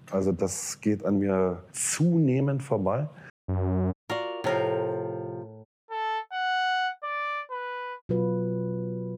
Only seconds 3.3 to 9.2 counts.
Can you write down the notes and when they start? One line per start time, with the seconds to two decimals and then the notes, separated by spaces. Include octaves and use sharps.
3.48 F#2
4.10 F4 F#4 A#4 D5
4.44 A2 C3 F3 A#4
5.91 A4
6.33 F#5
7.04 D5
7.51 B4
8.09 B2 F#3 F4 B4